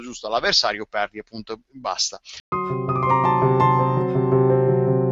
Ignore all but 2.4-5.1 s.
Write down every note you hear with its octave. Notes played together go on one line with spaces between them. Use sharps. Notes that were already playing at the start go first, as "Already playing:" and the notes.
F#3 C6 D#6
C3
C3 D#6
D6
C6
C4 A#5 D6
F#3 A5 C6
C3
C3 A5 C6
C4
F#3
C3
C3
C4
F#3
C3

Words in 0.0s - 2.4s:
giusto all'avversario, perdi appunto, basta.